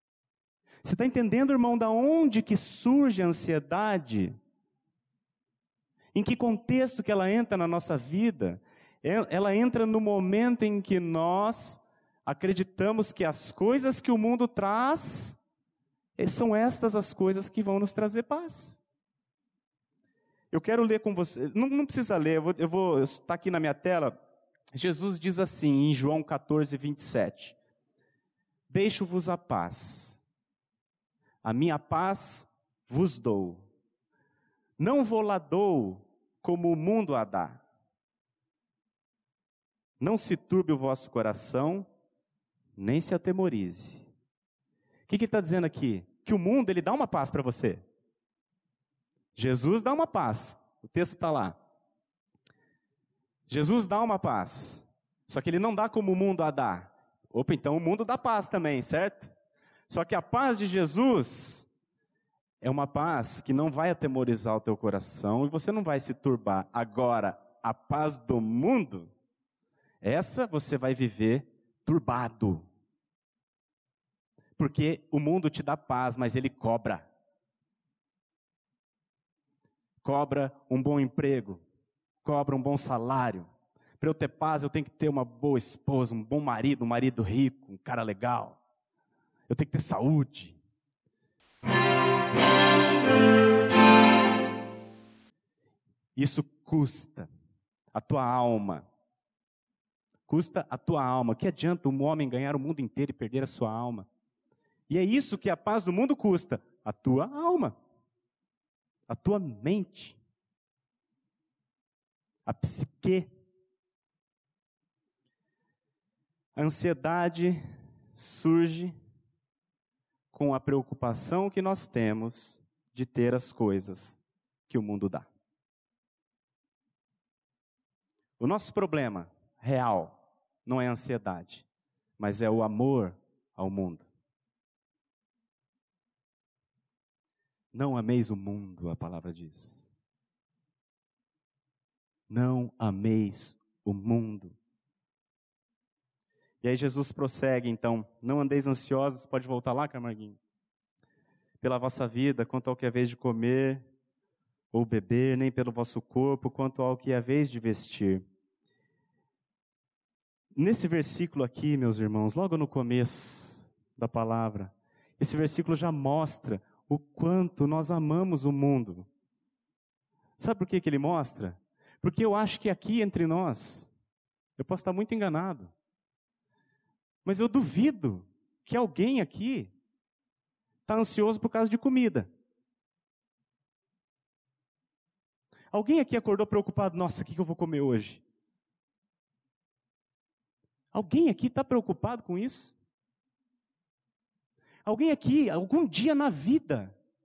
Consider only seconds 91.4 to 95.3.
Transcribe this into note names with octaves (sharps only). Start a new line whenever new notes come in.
C3 G3 F4
C3 G3 D4 F4
A2 A3 C4
A2 G3 C4 F4 A4